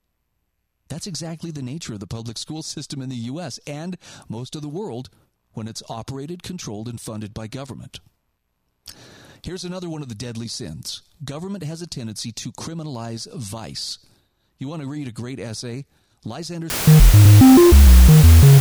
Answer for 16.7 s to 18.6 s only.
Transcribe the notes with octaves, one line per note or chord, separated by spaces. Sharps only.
D#3
F1
G#2
G#2
C4
F4
C#2
B1
D#3
E2
C#3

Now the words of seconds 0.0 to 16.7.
That's exactly the nature of the public school system in the U.S. and most of the world when it's operated, controlled, and funded by government. Here's another one of the deadly sins government has a tendency to criminalize vice. You want to read a great essay? Lysander